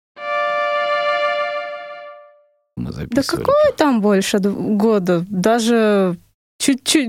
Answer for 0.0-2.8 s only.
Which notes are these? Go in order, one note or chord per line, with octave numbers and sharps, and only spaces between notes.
D5 F5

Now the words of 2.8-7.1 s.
мы записывали. Да какое там больше года? Даже чуть-чуть,